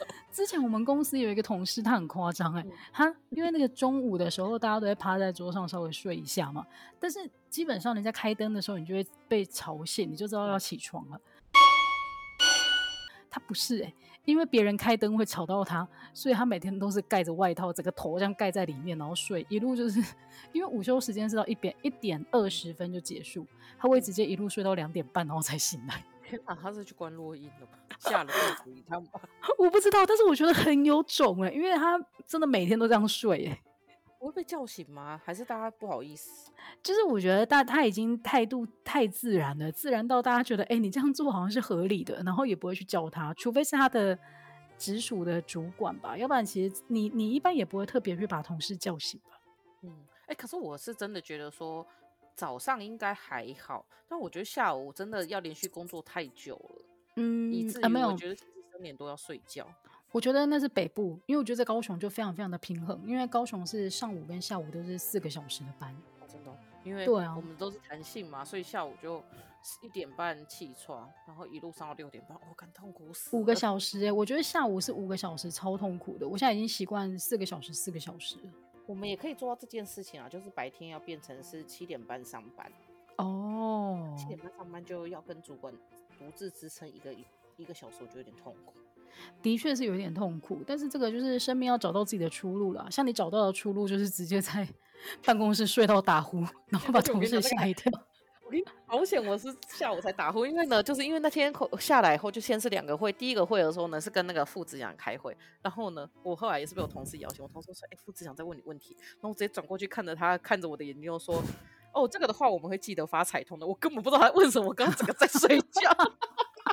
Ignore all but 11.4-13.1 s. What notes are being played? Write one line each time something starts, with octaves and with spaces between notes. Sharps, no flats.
C#6
F#6